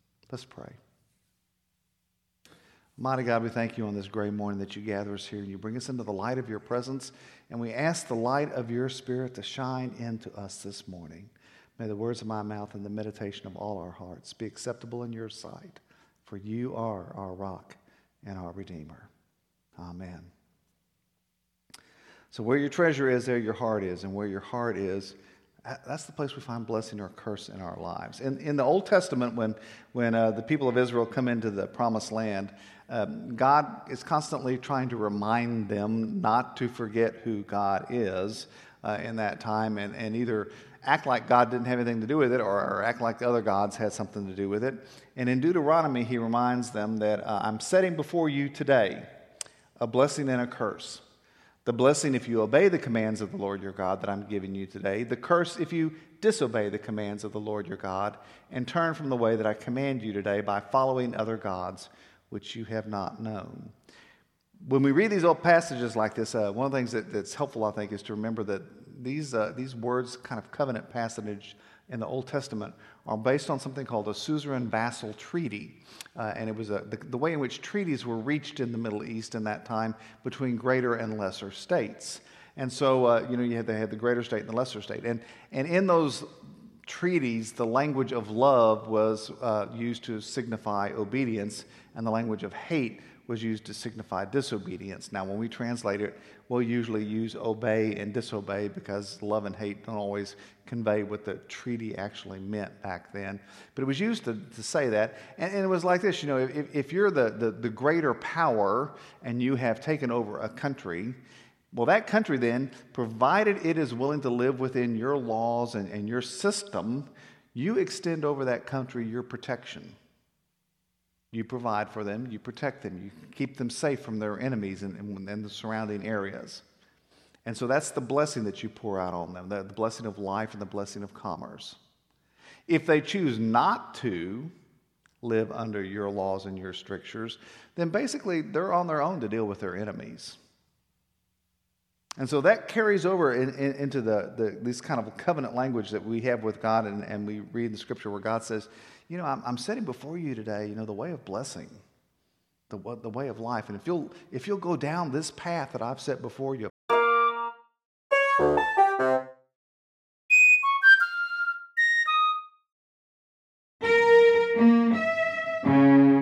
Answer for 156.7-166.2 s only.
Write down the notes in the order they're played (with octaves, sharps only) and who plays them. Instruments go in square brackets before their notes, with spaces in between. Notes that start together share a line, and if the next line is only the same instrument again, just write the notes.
[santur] A#3 F5 [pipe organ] D6
[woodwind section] C#5
D2
A5
G4
C3
[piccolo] D#7
C#6
G6
F6
A#6
D#6
[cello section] A#4
A#3
E5
C#3